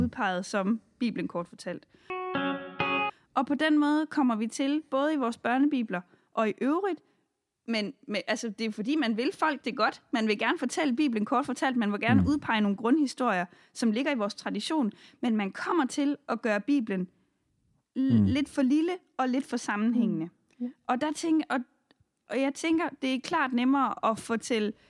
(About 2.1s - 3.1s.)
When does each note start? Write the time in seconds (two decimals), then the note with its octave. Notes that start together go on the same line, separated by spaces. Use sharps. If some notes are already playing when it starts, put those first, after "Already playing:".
Already playing: F#4
2.35 F#3 C#4
2.80 F#3 C#4 G#4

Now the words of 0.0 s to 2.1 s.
udpeget som Bibelen kort fortalt.